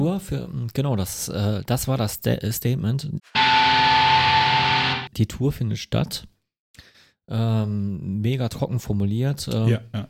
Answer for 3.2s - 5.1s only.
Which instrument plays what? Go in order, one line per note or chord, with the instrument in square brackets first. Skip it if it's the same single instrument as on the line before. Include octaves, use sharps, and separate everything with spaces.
[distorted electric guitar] C3 B3 [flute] A5